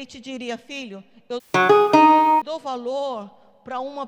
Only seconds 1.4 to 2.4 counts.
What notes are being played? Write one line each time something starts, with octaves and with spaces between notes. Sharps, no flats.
F#3
G#4
D#4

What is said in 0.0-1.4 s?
te diria, filho, eu